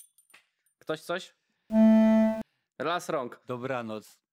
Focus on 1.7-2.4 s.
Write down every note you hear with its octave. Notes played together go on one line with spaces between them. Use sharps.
A3